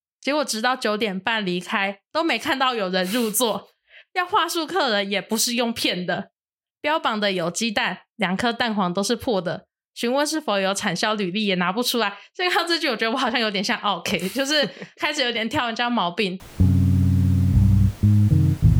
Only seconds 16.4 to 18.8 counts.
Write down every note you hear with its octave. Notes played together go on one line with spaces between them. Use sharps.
F#2 C3
B1 G2
G#2
F#2 C3 D#3
G#1 D#2 B2 E3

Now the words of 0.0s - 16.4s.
结果直到九点半离开都没看到有人入座。要话术客人也不是用骗的，标榜的有鸡蛋，两颗蛋黄都是破的。询问是否有产销履历也拿不出来，这个这句我觉得我好像有点像 OK， 就是开始有点挑人家毛病。